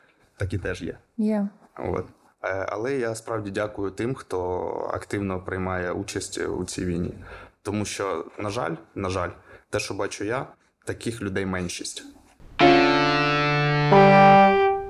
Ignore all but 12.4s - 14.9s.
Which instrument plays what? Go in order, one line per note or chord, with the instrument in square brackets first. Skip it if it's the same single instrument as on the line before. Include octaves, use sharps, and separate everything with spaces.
[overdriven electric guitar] D3 [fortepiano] C#4 F4
[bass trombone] G3 [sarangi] G4 [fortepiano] B5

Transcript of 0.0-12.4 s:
Такі теж є. Є. От. Е, Але я справді дякую тим, хто активно приймає участь у цій війні. Тому що, на жаль, на жаль, те, що бачу я, таких людей меншість.